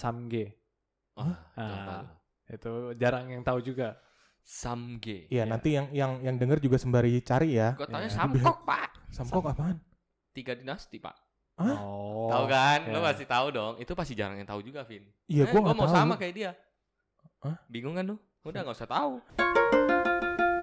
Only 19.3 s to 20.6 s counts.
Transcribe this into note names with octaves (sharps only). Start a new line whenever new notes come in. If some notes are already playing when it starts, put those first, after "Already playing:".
F4 C#5
A#4 C#5
D4 C5
F4
F4
F4
F4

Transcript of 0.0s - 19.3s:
samge. Oh, itu Ah. apa? Itu jarang yang tahu juga. Samge. Iya, Iya. nanti yang yang yang denger juga sembari cari ya. Gua taunya Iya. samkok, Pak. Samkok apaan? Tiga dinasti, Pak. Hah? Oh. tahu kan? ya. Lo pasti tahu dong. Itu pasti jarang yang tahu juga, Vin. Iya, Eh, gua gua mau tahu. sama kayak dia. Hah? Bingung kan lu? Udah nggak usah tahu.